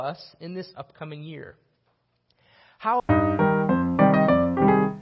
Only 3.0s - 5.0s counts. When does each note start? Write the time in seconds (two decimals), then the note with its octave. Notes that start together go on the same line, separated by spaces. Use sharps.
3.09 G2 D#4
3.39 D#3 G3 A#4
3.69 F2 C5
3.99 C3 D#3 G3 D5
4.14 D#5
4.28 F2 D5
4.57 C3 D#3 G3 G4
4.68 G#4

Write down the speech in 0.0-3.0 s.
us in this upcoming year. How